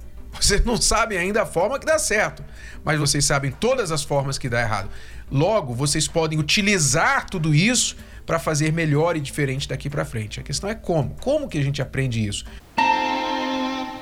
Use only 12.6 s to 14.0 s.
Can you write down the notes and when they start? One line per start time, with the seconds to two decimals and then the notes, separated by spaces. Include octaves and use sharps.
12.78 C4 D#4 F4 A4 A5 A#5